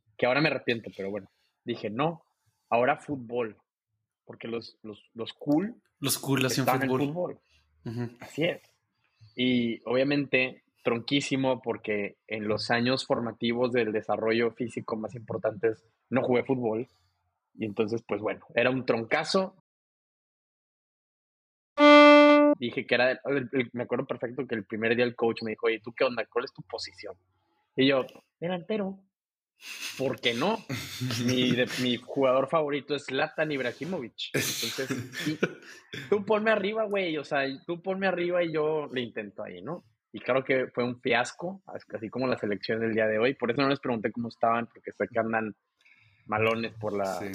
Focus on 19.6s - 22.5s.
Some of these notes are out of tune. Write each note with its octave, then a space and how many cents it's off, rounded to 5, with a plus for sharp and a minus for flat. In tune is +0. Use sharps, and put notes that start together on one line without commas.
D4 +0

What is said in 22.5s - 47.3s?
Dije que era, el- el- me acuerdo perfecto que el primer día el coach me dijo, oye, ¿tú qué onda? ¿Cuál es tu posición? Y yo, delantero. ¿Por qué no? Mi, de- mi jugador favorito es Zlatan Ibrahimovic. Entonces, y tú ponme arriba, güey. O sea, tú ponme arriba y yo le intento ahí, ¿no? Y claro que fue un fiasco, así como la selección del día de hoy. Por eso no les pregunté cómo estaban, porque sé que andan malones por la Sí.